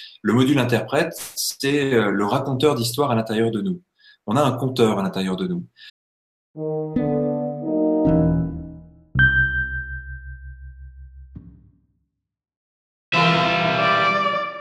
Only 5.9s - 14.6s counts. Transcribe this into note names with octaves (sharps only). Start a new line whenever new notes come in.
D#3
D3 B3
F#3 A#3 D#4
D#1 E3 C#4
C2 G6
E3 G3 F4 A#4 E5
D5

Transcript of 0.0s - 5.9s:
le module interprète, c'est euh, le raconteur d'histoire à l'intérieur de nous. On a un compteur à l'intérieur de nous.